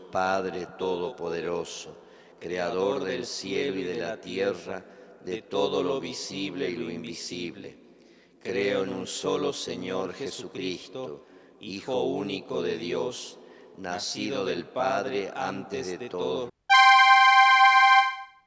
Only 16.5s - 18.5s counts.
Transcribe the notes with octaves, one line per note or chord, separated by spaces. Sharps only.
G5 C6